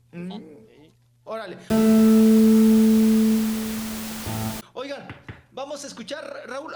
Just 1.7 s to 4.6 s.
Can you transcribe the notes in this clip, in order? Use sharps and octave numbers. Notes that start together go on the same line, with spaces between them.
A3
A2